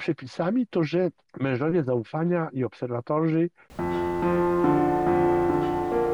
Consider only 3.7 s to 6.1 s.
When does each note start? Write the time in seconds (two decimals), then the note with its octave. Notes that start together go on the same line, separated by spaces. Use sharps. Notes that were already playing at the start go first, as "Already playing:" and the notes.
3.79 F2
4.22 F3
4.64 D3
5.07 F2
5.50 D3
5.92 A#3